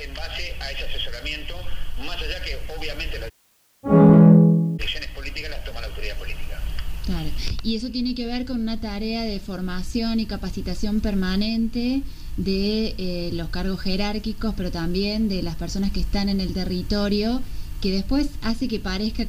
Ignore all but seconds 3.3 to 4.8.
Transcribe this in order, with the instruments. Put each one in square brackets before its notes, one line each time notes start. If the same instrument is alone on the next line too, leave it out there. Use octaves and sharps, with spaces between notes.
[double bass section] E3 G#3 C#4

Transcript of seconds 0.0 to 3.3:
en base a ese asesoramiento, más allá que obviamente las